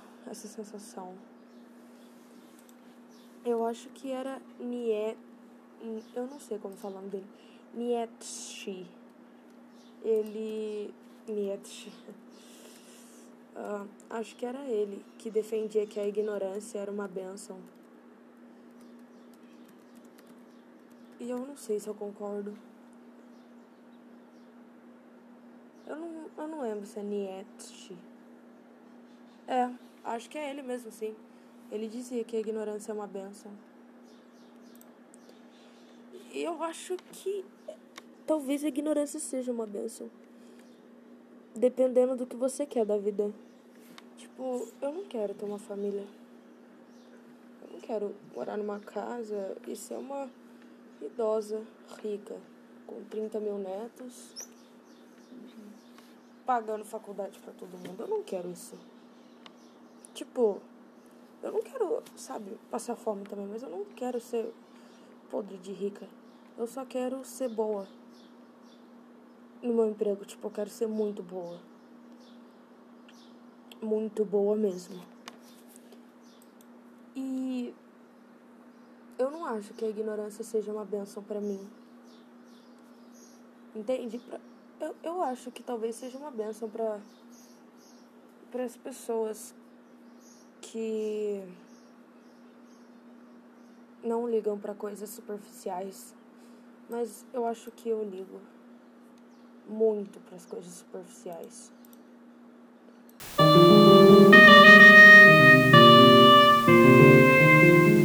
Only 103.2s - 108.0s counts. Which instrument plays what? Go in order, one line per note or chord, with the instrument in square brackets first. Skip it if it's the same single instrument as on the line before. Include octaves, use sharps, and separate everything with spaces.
[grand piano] D#3 [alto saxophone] D5
[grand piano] F3
G#3
G3
G#3
[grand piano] A#3 [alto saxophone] D#5
[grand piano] G#3
[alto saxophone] D5
[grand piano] G3
[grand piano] G#3 [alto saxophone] D#5
[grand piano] G#3 [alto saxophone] D#5
[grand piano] G3
D#3
C3
C3
C3
[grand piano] A#2 [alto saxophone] D5
[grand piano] C3
[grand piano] A#2 [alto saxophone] C5
[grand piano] C3
D3
D#3
F3
G#3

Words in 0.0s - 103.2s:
essa sensação. Eu acho que era Niet. Eu não sei como falar o nome dele. Nietzsche. Ele. Nietzsche. Uh, acho que era ele que defendia que a ignorância era uma benção. E eu não sei se eu concordo. Eu não, eu não lembro se é Nietzsche. É, acho que é ele mesmo, sim. Ele dizia que a ignorância é uma benção. E eu acho que talvez a ignorância seja uma benção. Dependendo do que você quer da vida. Tipo, eu não quero ter uma família. Eu não quero morar numa casa e ser uma idosa, rica, com 30 mil netos, pagando faculdade para todo mundo. Eu não quero isso. Tipo, eu não quero, sabe, passar fome também, mas eu não quero ser podre de rica. Eu só quero ser boa no meu emprego. Tipo, eu quero ser muito boa. Muito boa mesmo. E eu não acho que a ignorância seja uma benção para mim. Entende? Pra, eu, eu acho que talvez seja uma benção para para as pessoas que não ligam para coisas superficiais, mas eu acho que eu ligo muito para as coisas superficiais.